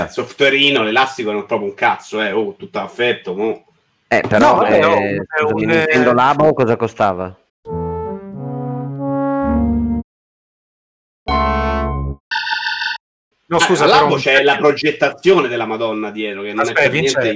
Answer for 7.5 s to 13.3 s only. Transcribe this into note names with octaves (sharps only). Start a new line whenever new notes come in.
E2 A4
G3
C#3 B3
C#4
D2 G2 A#3
C#2 A3 F#5 C6
A5 A#5 F#6 G6 A6